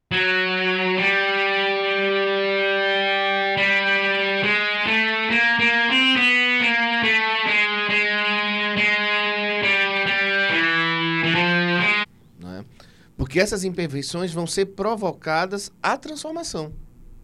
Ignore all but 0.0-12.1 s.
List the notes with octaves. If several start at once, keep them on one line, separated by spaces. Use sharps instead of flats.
F#3
G3
G3
G#3
A3
A#3
A#3
C4
B3
A#3
A3
G#3
G#3
G#3
G3
G3
E3
E3
F3
G#3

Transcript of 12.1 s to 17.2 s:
né? Porque essas imperfeições vão ser provocadas à transformação.